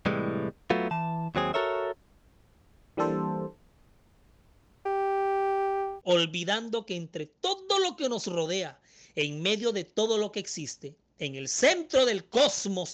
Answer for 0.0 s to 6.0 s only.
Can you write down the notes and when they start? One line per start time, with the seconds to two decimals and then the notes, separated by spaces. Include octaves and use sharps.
0.06 C2 A2 E3 G3 G#3
0.70 F#3 A3 B3 F4
0.91 E3 A5
1.35 D#2 F#3 C4 G#4
1.54 F#4 A4 A#4 C#5 E5
2.97 E3 G3 A#3 D4 A4 C5
4.86 G4